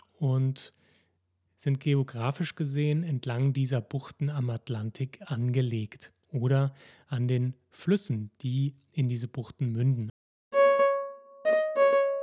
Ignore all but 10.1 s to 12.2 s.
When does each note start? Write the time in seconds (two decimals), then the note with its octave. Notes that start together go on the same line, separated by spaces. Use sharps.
10.54 C#5
11.46 D#5
11.76 C#5